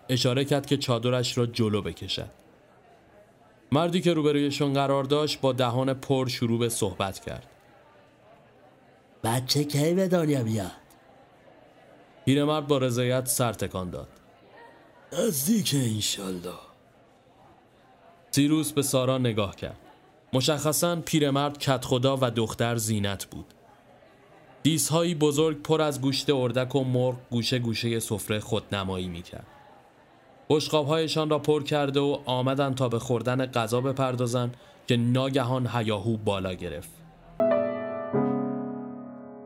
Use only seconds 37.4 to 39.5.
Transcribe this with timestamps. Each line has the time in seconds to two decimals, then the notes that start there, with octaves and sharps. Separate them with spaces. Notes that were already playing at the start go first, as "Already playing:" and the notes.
Already playing: B2 G#3 B3 E5
37.51 D5
38.13 C#3 G#3 B3